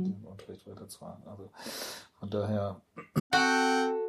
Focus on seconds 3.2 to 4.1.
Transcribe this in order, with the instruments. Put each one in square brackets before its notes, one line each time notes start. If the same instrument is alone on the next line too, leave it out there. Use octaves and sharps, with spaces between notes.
[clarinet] C4 [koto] F#4 [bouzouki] A4 [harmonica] F#5 G5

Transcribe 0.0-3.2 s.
den Unterricht weiterzufahren. Also von daher,